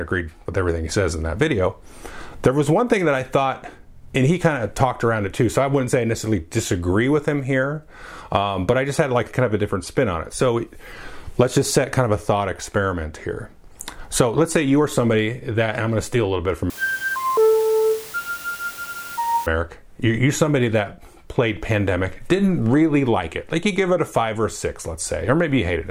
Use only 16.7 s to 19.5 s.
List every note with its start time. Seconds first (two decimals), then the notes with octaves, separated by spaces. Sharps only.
16.77 G6
17.16 C6
17.37 A4
18.14 F6
19.18 A#5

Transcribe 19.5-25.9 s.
Eric. You, you're somebody that played Pandemic, didn't really like it. Like you give it a five or a six, let's say, or maybe you hated